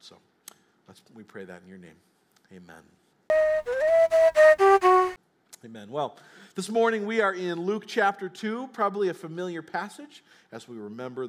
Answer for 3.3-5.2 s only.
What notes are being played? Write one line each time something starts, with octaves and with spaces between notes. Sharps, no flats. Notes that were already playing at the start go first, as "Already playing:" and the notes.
Already playing: D#5
B4
C5
D#5
E5
E5
D#5
G4
F#4